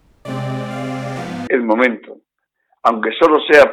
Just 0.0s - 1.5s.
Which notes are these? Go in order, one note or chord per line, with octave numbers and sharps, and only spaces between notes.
C3 G#3 C4 D5
F5
G#2 F3 B3 F5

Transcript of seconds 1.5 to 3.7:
el momento, aunque solo sea